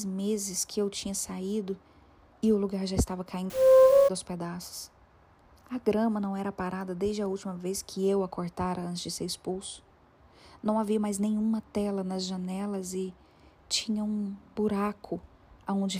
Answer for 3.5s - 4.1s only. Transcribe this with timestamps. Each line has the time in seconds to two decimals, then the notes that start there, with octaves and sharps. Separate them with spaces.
3.53 C5
3.90 C#5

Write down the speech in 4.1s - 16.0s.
aos pedaços. A grama não era parada desde a última vez que eu a cortara antes de ser expulso. Não havia mais nenhuma tela nas janelas e tinha um buraco aonde